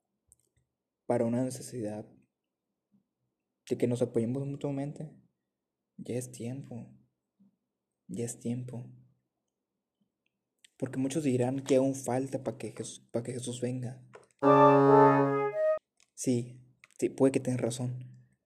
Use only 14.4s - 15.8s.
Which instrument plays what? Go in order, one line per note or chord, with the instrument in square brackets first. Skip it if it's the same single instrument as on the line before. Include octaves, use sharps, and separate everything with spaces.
[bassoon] C#3 [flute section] D5 A5 D6
[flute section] G#4 A4 D#5
G#4
D#5